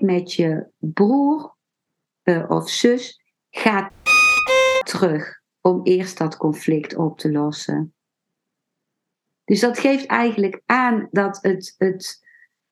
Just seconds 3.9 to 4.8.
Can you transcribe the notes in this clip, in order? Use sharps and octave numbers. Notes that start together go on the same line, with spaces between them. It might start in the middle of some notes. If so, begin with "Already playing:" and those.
D#6
C5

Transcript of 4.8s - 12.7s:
terug om eerst dat conflict op te lossen. Dus dat geeft eigenlijk aan dat het, het,